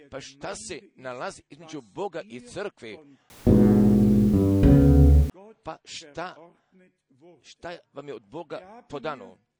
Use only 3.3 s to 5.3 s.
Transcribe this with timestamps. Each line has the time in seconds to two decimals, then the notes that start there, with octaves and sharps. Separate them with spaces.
3.47 A1 G#2 B2
4.33 G2
4.63 D2 C#3 B3